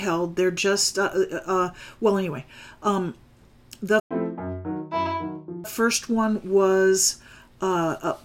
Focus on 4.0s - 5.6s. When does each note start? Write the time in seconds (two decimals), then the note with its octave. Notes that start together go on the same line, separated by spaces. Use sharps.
4.11 F3 A3 C4 E4
4.38 F#2
4.65 D#3 F#3
4.92 F#2 E4
5.20 D#3 F#3
5.48 F3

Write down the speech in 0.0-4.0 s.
held. They're just uh, uh, uh well, anyway. Um, the